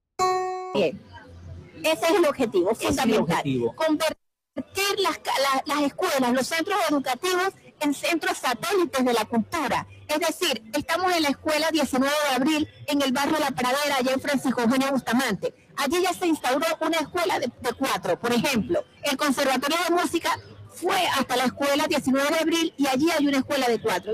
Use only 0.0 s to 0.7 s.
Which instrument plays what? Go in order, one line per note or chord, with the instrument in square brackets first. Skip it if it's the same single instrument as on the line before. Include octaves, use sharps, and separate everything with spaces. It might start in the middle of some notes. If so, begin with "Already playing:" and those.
[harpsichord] F#4